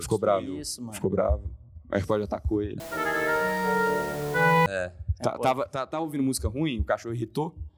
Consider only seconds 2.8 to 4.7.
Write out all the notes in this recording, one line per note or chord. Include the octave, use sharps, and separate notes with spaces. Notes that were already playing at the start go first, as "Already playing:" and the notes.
Already playing: E3
D#2 A#4
A4
G#4
D#3 A4
A#4
F#3
D3
D2
D3
E3 B4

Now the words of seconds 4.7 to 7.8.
É. Tá- pô. tava, tá- tava ouvindo música ruim, o cachorro irritou,